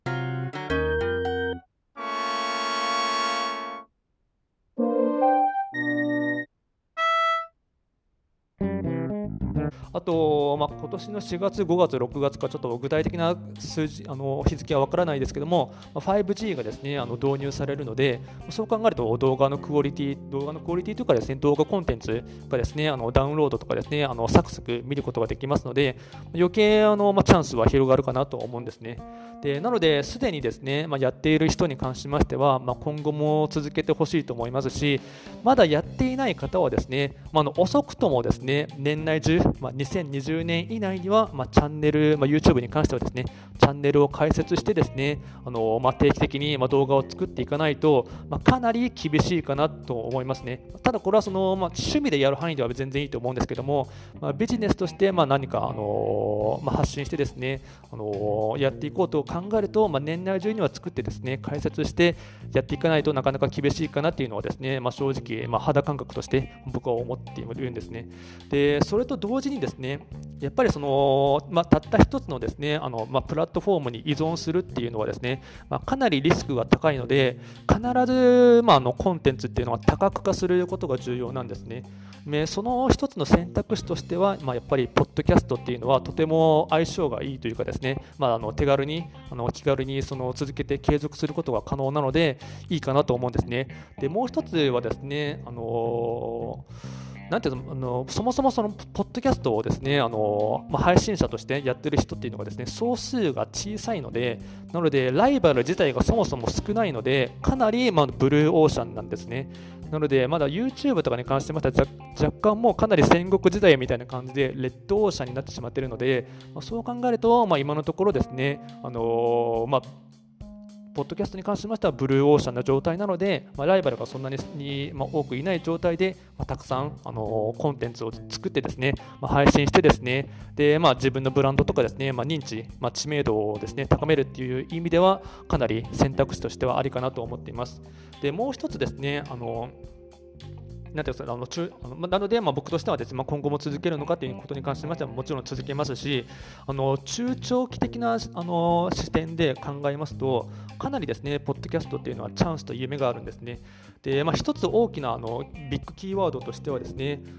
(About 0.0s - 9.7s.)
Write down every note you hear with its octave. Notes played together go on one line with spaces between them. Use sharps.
C3 F#3 F4
D3 F#3
D#2 C#4 A#4 D#5 G6
F2 G3
F#5
A3 A#3 C#4 F4 C#6
A#3 D4 B4 C5
G5
B2 D4 A#6
E5
F#2 G3
C3 E3
G#3
G#1
B1 G2
D#2 D3 D#3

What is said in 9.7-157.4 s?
あと、まあ、今年の4月、5月、6月かちょっと具体的な数字あの日付はわからないですけども、まあ、5G がですねあの導入されるので、そう考えると動画のクオリティ、動画のクオリティというかですね、動画コンテンツがですね、あのダウンロードとかですね、あのサクサク見ることができますますので、余計あの、まあ、チャンスは広がるかなと思うんですね。でなので、すでにですね、まあ、やっている人に関しましては、まあ、今後も続けてほしいと思いますし、まだやっていない方はですね、まあ、の遅くともですね、年内中、まあ、2020年以内には、まあ、チャンネル、まあ、YouTube に関してはですね、チャンネルを開設してですね、あのまあ、定期的に、ま、動画を作っていかないと、まあ、かなり厳しいかなと思いますね。ただこれはその、まあ、趣味でやる範囲では全然いいと思うんですけども、まあ、ビジネスとしてまあ何か、あのまあ、発信してですね、あのやっていこうと考えると、まあ、年内中には作ってですね、開設してやっていかないとなかなか厳しいかなっていうのはですね、まあ、正直、まあ、肌感覚として僕は思っているんですね。で、それと同時にですね、やっぱりその、まあ、たった一つのですね、あのまあ、プラットフォームに依存するっていうのはですね、まあ、かなりリスクが高いので、必ず、ま、あのコンテンツっていうのは多角化することが重要なんですね。でその一つの選択肢としては、まあ、やっぱりポッドキャストっていうのはとても相性がいいというかですね、まあ、あの手軽にあの気軽にその続けて継続することが可能なのでいいかなと思うんですね。でもう一つはですね、あのーなんていうのあのそもそもそのポッドキャストをですねあの、まあ、配信者としてやってる人っていうのがですね総数が小さいのでなのでライバル自体がそもそも少ないのでかなり、まあ、ブルーオーシャンなんですね なのでまだ YouTube とかに関してまた若干もうかなり戦国時代みたいな感じでレッドオーシャンになってしまっているので、ま、そう考えると、まあ、今のところですねあのまあ ポッドキャストに関しましてはブルーオーシャンな状態なので、まあ、ライバルがそんなに、ま、多くいない状態で、まあ、たくさん、あのコンテンツを作ってですね、ま、配信してですね、でまあ、自分のブランドとかですね、ま、認知、ま、知名度をですね高めるっていう意味では、かなり選択肢としてはありかなと思っています。でもう一つですね、あのなんていうかあの中あのなので、まあ、僕としてはです、ね、まあ、今後も続けるのかということに関しましてはもちろん続けますしあの中長期的なあの視点で考えますとかなりですねポッドキャストっていうのはチャンスと夢があるんですね。でまあ、一つ大きなあのビッグキーワードとしてはですね